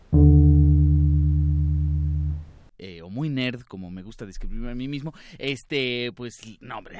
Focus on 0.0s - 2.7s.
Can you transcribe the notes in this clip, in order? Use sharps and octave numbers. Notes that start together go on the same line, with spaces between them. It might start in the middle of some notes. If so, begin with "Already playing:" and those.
D#2 D3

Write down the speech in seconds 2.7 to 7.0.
eh, o muy nerd, como me gusta describirme a mí mismo, este, pues, no, hombre,